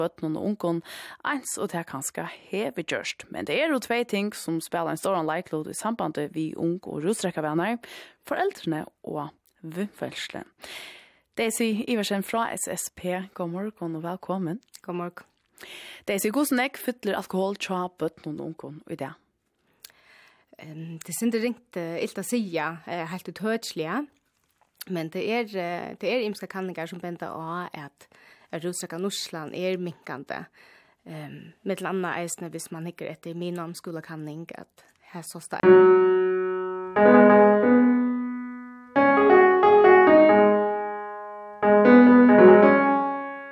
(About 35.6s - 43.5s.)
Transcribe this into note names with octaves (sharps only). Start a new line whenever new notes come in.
F#3
G#3
B3
G#3
G#3
B3
C#4
G#4
F#4
G#4
F#4
D#4
G#3
G#3
B3
B3
G#3
F#3
G#3
C#4